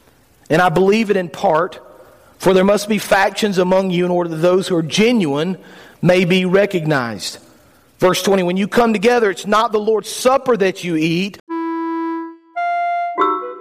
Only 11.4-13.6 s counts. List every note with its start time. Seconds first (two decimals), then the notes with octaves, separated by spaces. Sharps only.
11.50 E4
12.57 F5
13.18 D#4 F#4 G4 E6
13.42 B4